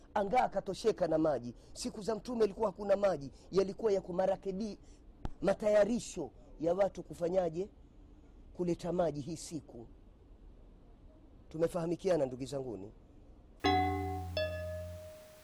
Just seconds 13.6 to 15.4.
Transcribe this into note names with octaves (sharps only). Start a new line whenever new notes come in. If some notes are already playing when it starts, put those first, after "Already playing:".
F2 D4 G4 F#5
D#5